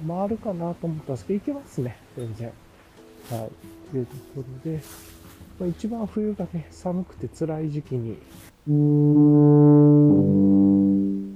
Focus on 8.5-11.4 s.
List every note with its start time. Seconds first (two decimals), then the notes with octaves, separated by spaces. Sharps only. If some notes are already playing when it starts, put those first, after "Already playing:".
8.68 D3
9.15 D3
10.11 G2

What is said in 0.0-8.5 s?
まあ、あるかなと思ったんですけど、いけますね、全然。はい。というところで、まあ、一番冬がね、寒くて辛い時期に